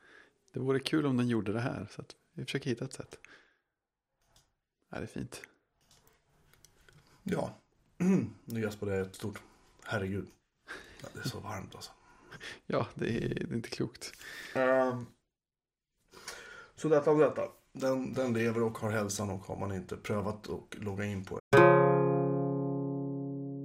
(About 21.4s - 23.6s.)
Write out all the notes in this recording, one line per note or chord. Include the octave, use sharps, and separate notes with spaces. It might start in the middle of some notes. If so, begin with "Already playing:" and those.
C#3 F3